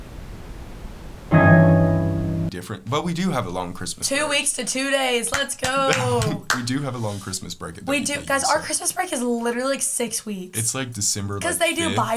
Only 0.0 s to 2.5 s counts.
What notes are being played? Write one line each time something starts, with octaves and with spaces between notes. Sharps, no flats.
G2 E3 C#4 D#5 G#6